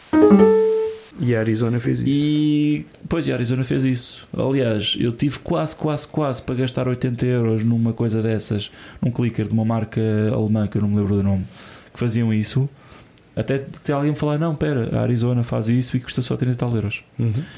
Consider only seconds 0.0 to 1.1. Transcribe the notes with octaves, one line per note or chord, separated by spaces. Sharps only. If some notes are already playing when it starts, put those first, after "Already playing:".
D#4
G#4
G3
A4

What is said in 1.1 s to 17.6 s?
E a Arizona fez isso. E pois, e a Arizona fez isso. Aliás, eu tive quase, quase, quase para gastar 80 euros numa coisa dessas, num clicker de uma marca alemã que eu não me lembro do nome, que faziam isso. Até ter alguém me falar: não, pera, a Arizona faz isso e custa só 30 e tal euros. Uhum.